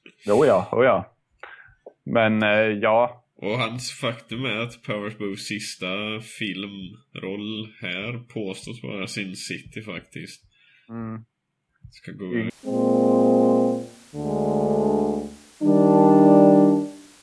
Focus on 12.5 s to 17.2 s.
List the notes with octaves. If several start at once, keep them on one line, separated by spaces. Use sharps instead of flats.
A#2 G#3 C4
D2 D3 G#3
D#3 G3 D4